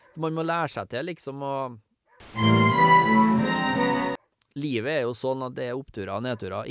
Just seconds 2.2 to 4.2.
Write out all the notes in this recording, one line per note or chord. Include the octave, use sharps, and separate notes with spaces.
A2 E3 G3 A#3 C6
C#3 E3 G3 B3 B5
C#3 F#3 A3
D3 F3 G#3 C4 A#5
C#3 F#3 B3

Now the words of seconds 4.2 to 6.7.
Livet er jo sånn at det er oppturer og nedturer.